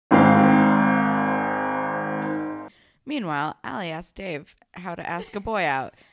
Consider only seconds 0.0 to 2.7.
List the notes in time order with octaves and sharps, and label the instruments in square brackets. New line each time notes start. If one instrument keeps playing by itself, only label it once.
[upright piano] G#1 G#2 C4 F5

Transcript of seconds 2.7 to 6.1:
Meanwhile, Allie asks Dave how to ask a boy out.